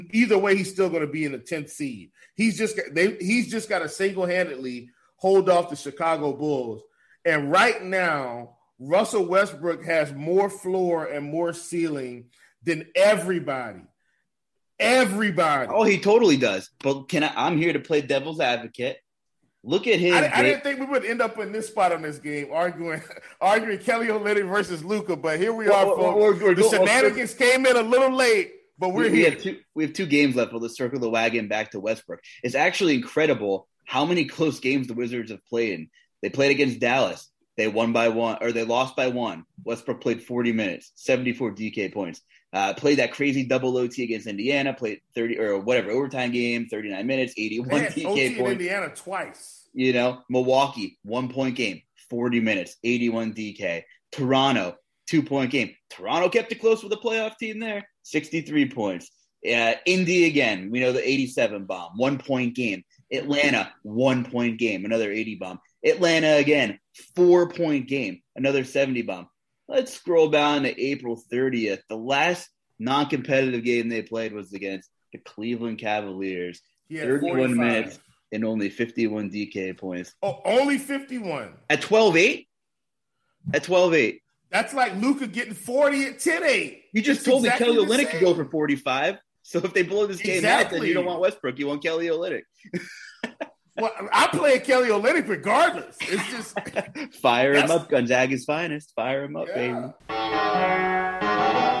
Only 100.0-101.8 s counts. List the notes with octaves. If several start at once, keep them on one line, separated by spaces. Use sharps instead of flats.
A2 A3
G#2 G#3
F#2 F#3
G#2 G#3
A2 A3
B2 B3